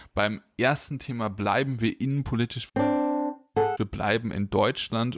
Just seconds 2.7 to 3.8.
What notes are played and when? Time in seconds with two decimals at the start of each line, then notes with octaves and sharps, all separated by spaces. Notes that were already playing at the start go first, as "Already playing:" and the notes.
2.76 C4 D4
3.56 G#4 A4 F#5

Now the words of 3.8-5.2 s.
wir bleiben in Deutschland